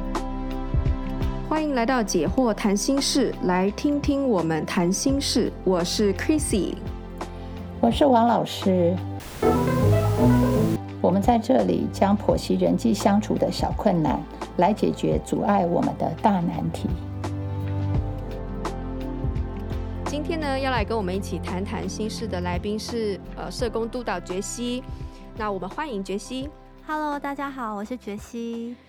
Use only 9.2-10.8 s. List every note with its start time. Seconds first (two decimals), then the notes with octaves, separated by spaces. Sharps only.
9.42 E2 C3 E3 B3 A4
9.55 B4
9.67 C5
9.81 A1 G#2 G#3
9.92 E5
10.05 G#4
10.18 B1 B2 G#3 B3 A4
10.30 B4
10.43 C5
10.56 A2 E3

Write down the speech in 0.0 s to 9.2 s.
欢迎来到解惑谈心事，来听听我们谈心事。我是 Chrissy，我是王老师。